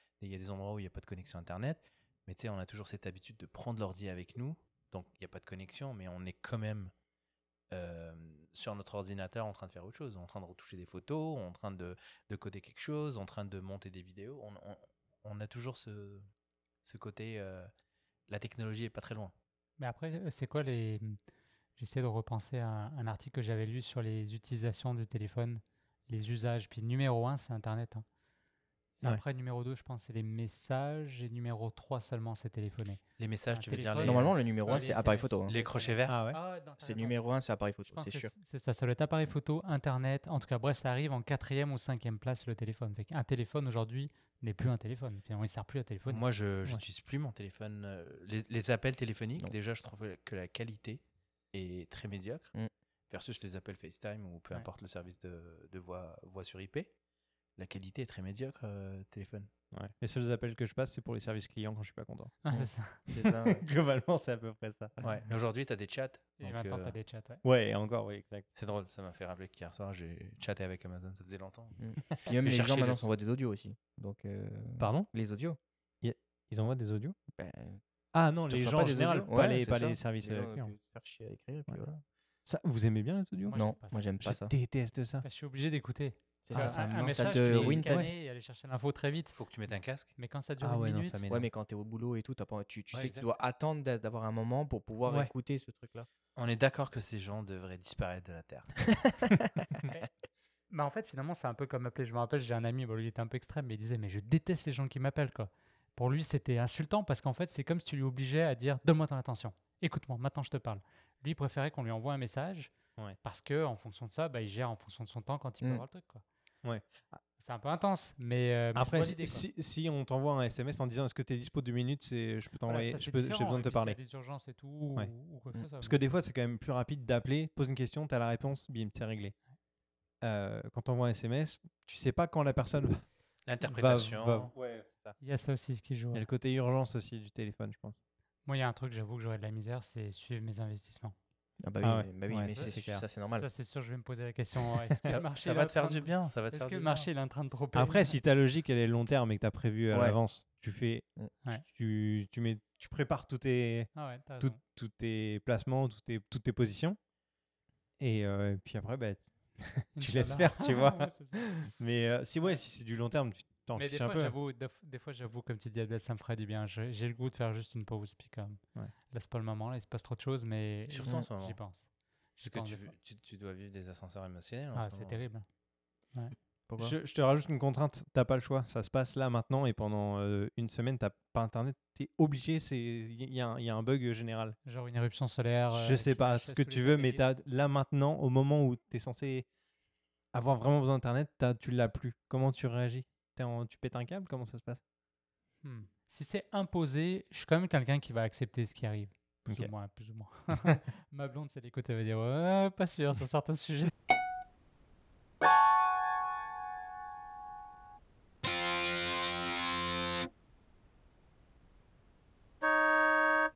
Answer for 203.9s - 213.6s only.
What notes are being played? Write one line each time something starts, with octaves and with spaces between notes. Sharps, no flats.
F#5
F#5 G#5 A5 C#6
C4 F4
D#4 C#5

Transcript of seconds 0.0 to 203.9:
il y a des endroits où il n'y a pas de connexion Internet. Mais tu sais, on a toujours cette habitude de prendre l'ordi avec nous. Donc, il n'y a pas de connexion, mais on est quand même euh, sur notre ordinateur en train de faire autre chose. En train de retoucher des photos, en train de, de coder quelque chose, en train de monter des vidéos. On a toujours ce, ce côté. euh, la technologie est pas très loin. Mais après, euh, c'est quoi les. J'essaie de repenser à un, un article que j'avais lu sur les utilisations du téléphone, les usages. Puis numéro 1, c'est Internet. hein. Et Ouais. Après, numéro 2, je pense, c'est les messages. Et numéro 3 seulement, c'est téléphoner. Les messages, Un tu veux dire les, Normalement, le numéro Ouais, 1, les c'est appareil photo. hein. les crochets verts Ah ouais Ah, C'est numéro 1, c'est appareil photo, c'est sûr. c'est ça, ça doit être appareil photo, Internet. En tout cas, bref, ça arrive en quatrième ou cinquième place le téléphone. Fait un téléphone aujourd'hui n'est plus un téléphone. Finalement, il ne sert plus à téléphone. Moi, je n'utilise plus mon téléphone. euh, Les, les appels téléphoniques, Non. déjà, je trouve que la qualité est très médiocre Mm. versus les appels FaceTime ou peu Ouais. importe le service de, de voix, voix sur IP. La qualité est très médiocre, euh, téléphone. Ouais. Les seuls appels que je passe, c'est pour les services clients quand je suis pas content. Ah, c'est ça. C'est ça. ouais. Globalement, c'est à peu près ça. Ouais. Mais aujourd'hui, tu as des chats. Et maintenant, euh, tu as des chats. ouais. Ouais, et encore, oui, exact. C'est drôle, ça m'a fait rappeler qu'hier soir, j'ai chatté avec Amazon, ça faisait longtemps. Puis même Et les gens maintenant s'envoient des audios aussi. Donc, euh, Pardon? les audios. Ils envoient des audios? Ben, Ah non, les gens en général, pas, Ouais, les, pas les services Les gens, clients. faire chier à écrire, et puis Ouais. voilà. Ça, vous aimez bien les audios? Moi, non, j'aime pas moi ça. j'aime pas Je ça. déteste ça. Bah, je suis obligé d'écouter. C'est Ah, ça. ça un, un message, Ça tu te et aller chercher l'info très vite. Faut que tu mettes un casque. Mais quand ça dure Ah une ouais, non, minute, ça. Ouais, mais quand t'es au boulot et tout, t'as pas, tu, tu Ouais, sais que tu dois attendre d'a- d'avoir un moment pour pouvoir Ouais. écouter ce truc-là. On est d'accord que ces gens devraient disparaître de la Terre. Bah en fait, finalement, c'est un peu comme appeler. Je me rappelle, j'ai un ami, bon, lui il était un peu extrême, mais il disait Mais je déteste les gens qui m'appellent. quoi. Pour lui, c'était insultant parce qu'en fait, c'est comme si tu lui obligeais à dire Donne-moi ton attention, écoute-moi, maintenant je te parle. Lui, il préférait qu'on lui envoie un message Ouais. parce que en fonction de ça, bah, il gère en fonction de son temps quand il peut Mm. avoir le truc. Quoi. Ouais. C'est un peu intense, mais. euh, mais Après, si, on t'envoie un SMS en disant est-ce que tu es dispo deux minutes, je peux t'envoyer, ça, j'ai besoin de te parler. des urgences et tout, Ouais. ou, ou quoi que soit. Parce que des fois, c'est quand même plus rapide d'appeler, pose une question, tu as la réponse, bim, c'est réglé. euh, quand on voit un SMS, tu sais pas quand la personne va. L'interprétation. va- Ouais, c'est ça. Il y a ça aussi qui joue. Il y a le côté urgence aussi du téléphone, je pense. Moi, il y a un truc, j'avoue que j'aurais de la misère, c'est suivre mes investissements. Ah bah oui, Ah ouais. mais, bah oui, Ouais, mais ça, c'est ça c'est normal. Ça, c'est sûr, je vais me poser la question. Est-ce que Ça, le marché ça il est va te faire du bien. Ça va te Est-ce faire que du le bien. marché il est en train de trop Après, si ta logique elle est long terme et que tu as prévu à Ouais. l'avance, tu fais. Mm. Ouais. Tu, tu, mets, tu prépares tous tes, Ah tout- tes placements, toutes tes, toutes tes positions. Et euh, puis après, bah, tu laisses faire, tu vois. Mais euh, si, ouais, si c'est du long terme, tu t'en Mais fiches des un fois, peu. j'avoue, des, fois, j'avoue, comme tu dis, Abdel, ça me ferait du bien. Je- J'ai le goût de faire juste une pause, puis comme. Ouais. Là, c'est pas le moment, là, il se passe trop de choses, mais. Surtout en ce moment. J'y pense. Parce pense que tu, tu, tu dois vivre des ascenseurs émotionnels. en Ah, ce c'est terrible. Pourquoi Je, je te rajoute une contrainte, t'as pas le choix. Ça se passe là maintenant et pendant euh, une semaine, t'as pas internet, t'es obligé. c'est Il y, a un- il y a un bug général. Genre une éruption solaire. je euh, sais qui pas ce que tu veux, mais t'as là maintenant, au moment où t'es censé avoir vraiment besoin d'internet, t'as- tu l'as plus. Comment tu réagis? En- Tu pètes un câble Comment ça se passe? Hmm. Si c'est imposé, je suis quand même quelqu'un qui va accepter ce qui arrive. Plus ou moins, plus ou moins. Ma blonde, c'est l'écoute, elle va dire pas sûr sur certains sujets.